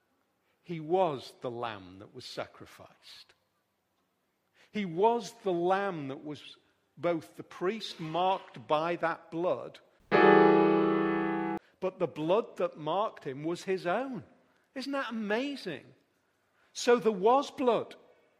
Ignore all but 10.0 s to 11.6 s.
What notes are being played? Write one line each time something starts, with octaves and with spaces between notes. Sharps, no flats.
E3 G3 F#4 G#4 A4 D5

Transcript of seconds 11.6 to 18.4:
but the blood that marked him was his own. Isn't that amazing? So there was blood